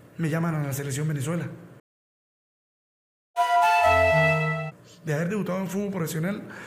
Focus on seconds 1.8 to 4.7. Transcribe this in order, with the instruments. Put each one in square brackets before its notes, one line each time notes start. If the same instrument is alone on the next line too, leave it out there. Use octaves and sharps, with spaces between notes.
[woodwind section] F5 [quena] B5
[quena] A5
[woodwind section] F2 [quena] E5
[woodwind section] D#3